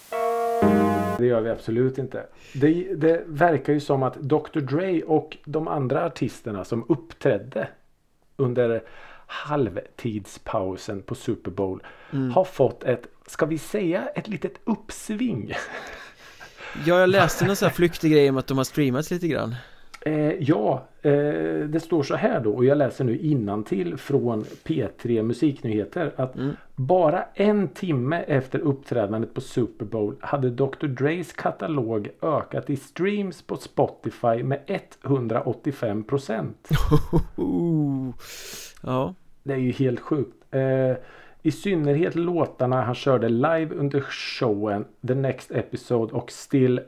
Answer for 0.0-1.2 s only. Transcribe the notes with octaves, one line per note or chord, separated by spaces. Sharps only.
A#3 E5 F5 C#6
G2 F#3 G#3 D#4 G4